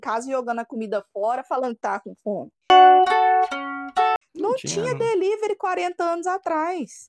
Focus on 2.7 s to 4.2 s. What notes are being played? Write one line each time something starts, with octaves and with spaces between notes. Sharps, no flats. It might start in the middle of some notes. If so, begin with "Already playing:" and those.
Already playing: D4 F#4 F#5
F#4 A4
C#4
F#4 A4